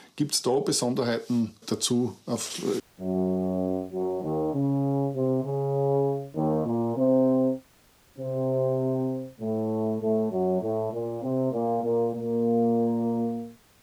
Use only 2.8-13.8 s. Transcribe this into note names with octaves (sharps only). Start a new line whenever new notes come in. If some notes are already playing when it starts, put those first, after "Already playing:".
F#2 F#3
F#2 F#3
D#2 D#3
C#3
C3
C#3
D#2 D#3
A#2 A#3
C3 C4
C3 C4
A2 A3
A2 A3
F#2 F#3
A2 A3
A#2 A#3
C3 C4
A#2 A#3
A#2 A#3
A#2 A#3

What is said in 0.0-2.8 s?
Gibt es da Besonderheiten dazu, auf,